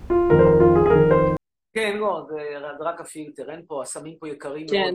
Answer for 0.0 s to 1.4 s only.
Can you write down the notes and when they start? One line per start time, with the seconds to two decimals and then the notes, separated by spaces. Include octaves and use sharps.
0.10 F4
0.30 F2 D#3 A#4
0.39 C5
0.45 A#4
0.60 F4
0.75 G#4
0.86 G#4
0.90 F2 D#3 A#4
1.11 C5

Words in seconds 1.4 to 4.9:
כן, לא, זה, רק הפילטר, אין פה, הסמים פה יקרים מאוד.